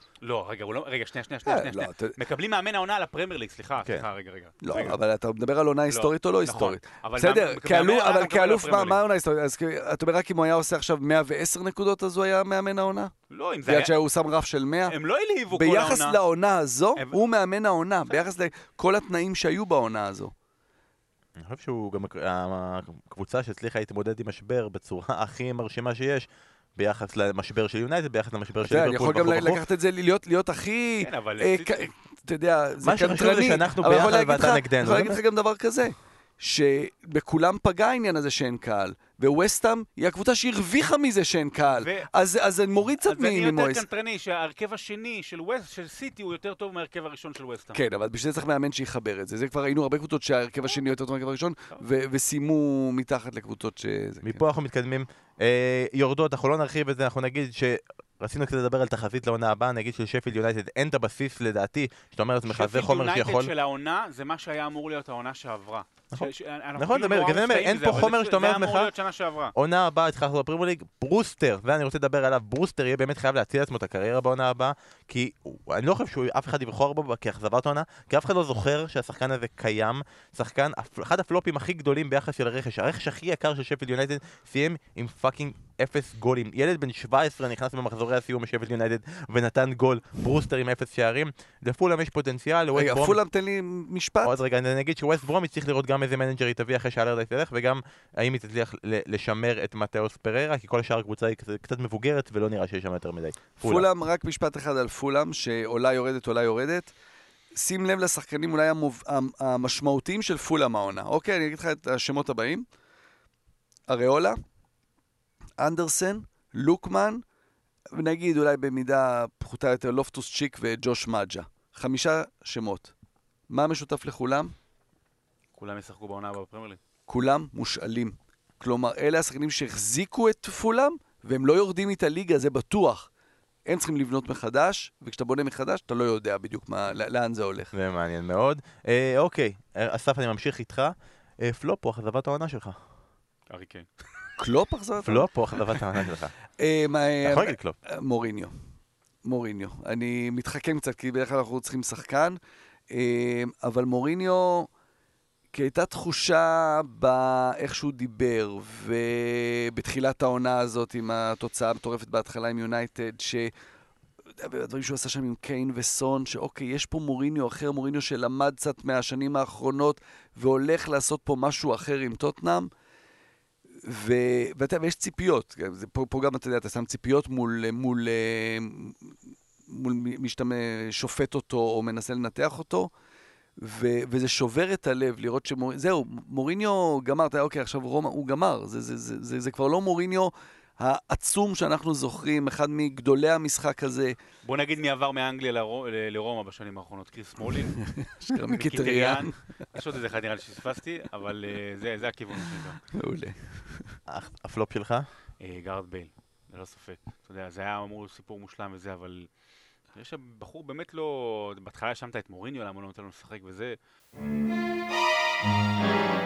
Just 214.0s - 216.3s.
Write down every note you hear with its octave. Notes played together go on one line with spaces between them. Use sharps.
D2
F4
D#5 F5 A#5 B5 D6 D#6
G#2 F5 A#5
E3 F#3 G3 C#4 D#4 G#4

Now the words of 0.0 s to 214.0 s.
לא, רגע, הוא לא, רגע, שנייה, שנייה, שנייה, אה, שנייה. לא, מקבלים מאמן העונה על הפרמייר ליג, סליחה, כן. סליחה, רגע, רגע. לא, רגע. אבל אתה מדבר על עונה היסטורית או לא נכון, היסטורית? בסדר, אבל כאלוף, מה. העונה היסטורית? אז כאילו, אתה אומר רק אם הוא היה עושה עכשיו 110 נקודות, אז הוא היה מאמן העונה? לא, אם זה היה... בגלל שהוא שם רף של 100? הם לא העליבו כל ביחס העונה. לעונה הזו, הם- הוא מאמן העונה, ביחס לכל התנאים שהיו בעונה הזו. אני חושב שהוא גם הקבוצה שהצליחה להתמודד עם משבר בצורה הכי מרשימה שיש, ביחס למשבר של יונייטד, ביחס למשבר של יודע, אני ליברפול יכול גם. לקחת את זה, להיות הכי... כן, אבל אה, אתה יודע, זה מה שחשוב זה קנטרני. שאנחנו ביחד ואתה נגדנו. יכול להגיד לך גם דבר כזה. שבכולם פגע העניין הזה שאין קהל, וווסטהאם היא הקבוצה שהרוויחה מזה שאין קהל, ו- אז, אז זה מוריד קצת אז אני יותר ממויס. קנטרני, שההרכב השני של ווסט, של סיטי הוא יותר טוב מההרכב הראשון של ווסטהאם. כן, אבל בשביל זה צריך מאמן שיחבר את זה. זה כבר ראינו הרבה קבוצות שההרכב השני יותר טוב מההרכב הראשון, ו- וסיימו מתחת לקבוצות שזה... מפה אנחנו מתקדמים. אה, יורדות, אנחנו לא נרחיב את זה, אנחנו נגיד ש... רצינו קצת לדבר על תחזית לעונה הבאה, נגיד של שפילד יונייטד, אין את הבסיס לדעתי, שאתה אומר לעצמך, זה חומר שפילד שיכול... יונייטד של העונה, זה מה שהיה אמור להיות העונה שעברה. נכון. נכון, כאילו אין פה חומר שאתה אומר לעצמך. עונה הבאה לחזור לפרמייר ליג, ברוסטר, זה אני רוצה לדבר עליו, ברוסטר יהיה באמת חייב להציל לעצמו את הקריירה בעונה הבאה, כי אני לא חושב שאף אחד יבחור בו כאכזבת עונה, כי אף אחד לא זוכר שהשחקן הזה קיים, שחקן, אחד הפלופים הכי גדולים ביחס של הרכש, הרכש הכי יקר של שפילד יונייטד סיים עם fucking אפס גולים, ילד בן 17 נכנס במחזורי הסיום בשפילד יונייטד ונתן גול, ברוסטר עם אפס שערים, לפולאם יש פוטנציאל, רגע, ברום- פולאם תן לי משפט. עוד רגע, אני אגיד שווסט ברומיץ' צריך לראות גם איזה manager היא תביא אחרי שאלרדייס ילך, וגם האם היא תצליח לשמר את מתאוס פריירה, כי כל השאר הקבוצה היא קצת- מבוגרת ולא נראה שיש שם יותר מדי. פולאם, רק משפט אחד על פולאם, שעולה יורדת, עולה יורדת. שים לב לשחקנים אולי המוב... המ- המשמעותיים של פולאם העונה. אוקיי, אני אגיד לך את השמות הבאים. אריולה, אנדרסן, לוקמן, ונגיד אולי במידה פחותה יותר לופטוס צ'יק וג'וש מג'ה. חמישה שמות. מה משותף לכולם? כולם ישחקו בעונה הבאה בפרמייר ליג. כולם מושאלים. כלומר, אלה השחקנים שהחזיקו את פולאם, והם לא יורדים איתה ליגה, זה בטוח. הם צריכים לבנות מחדש, וכשאתה בונה מחדש, אתה לא יודע בדיוק מה, לא- לאן זה הולך. זה מעניין מאוד. אה, אוקיי, אה, אסף, אני ממשיך איתך. אה, פלופ או אכזבת העונה שלך? ארי קיין. קלופ החזרת? פלופ או אכזבת העונה שלך? אה, מה, אתה אה, יכול להגיד קלופ. אה, מוריניו. מוריניו. אני מתחכם קצת, כי בדרך כלל אנחנו צריכים שחקן, אה, אבל מוריניו, כי הייתה תחושה באיך שהוא דיבר, ובתחילת העונה הזאת עם התוצאה המטורפת בהתחלה עם יונייטד, ש... הדברים שהוא עשה שם עם קיין וסון, שאוקיי, יש פה מוריניו אחר, מוריניו שלמד קצת מהשנים האחרונות, והולך לעשות פה משהו אחר עם טוטנאם. ו... ואתה יודע, ויש ציפיות, זה פה, פה גם, אתה יודע, אתה שם ציפיות מול, מול, אה, מול מי שאתה שופט אותו או מנסה לנתח אותו, ו... וזה שובר את הלב לראות שמוריניו, זהו, מוריניו גמר, אתה יודע, אוקיי, עכשיו רומא, הוא גמר, זה, זה, זה, זה, זה כבר לא מוריניו העצום שאנחנו זוכרים, אחד מגדולי המשחק הזה, בוא נגיד מי עבר מאנגליה לרומא בשנים האחרונות, כריס סמולינג. אשכרה מחיטריאן. יש עוד איזה אחד נראה לי שפספסתי, אבל אה, זה- זה הכיוון שלי. מעולה. הפלופ שלך? אה, גארת' בייל, ללא ספק. אתה יודע, זה היה אמור סיפור מושלם וזה, אבל... יש בחור באמת לא... בהתחלה האשמת את מוריניו, למה הוא לא נותן לו לשחק וזה.